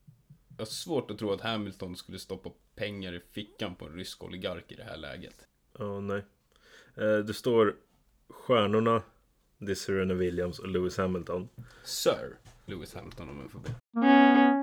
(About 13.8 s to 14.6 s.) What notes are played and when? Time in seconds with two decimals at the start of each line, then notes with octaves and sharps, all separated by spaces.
13.96 A#3
14.04 B3 C#4